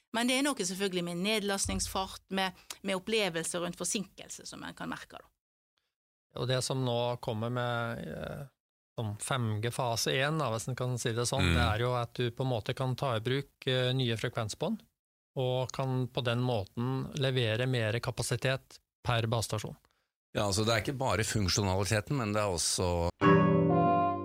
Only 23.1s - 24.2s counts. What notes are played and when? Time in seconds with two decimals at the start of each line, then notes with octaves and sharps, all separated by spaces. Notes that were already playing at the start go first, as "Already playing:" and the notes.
23.21 B1 E2 G2 B4 C#5
23.70 F4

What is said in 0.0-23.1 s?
men det er noe selvfølgelig med nedlastningsfart, med, med opplevelser rundt forsinkelse som en kan merke. da. Og det som nå kommer med eh, som 5G fase 1, da, hvis en kan si det sånn, Mm. det er jo at du på en måte kan ta i bruk nye frekvensbånd, og kan på den måten levere mer kapasitet per basestasjon. Ja, altså Det er ikke bare funksjonaliteten, men det er også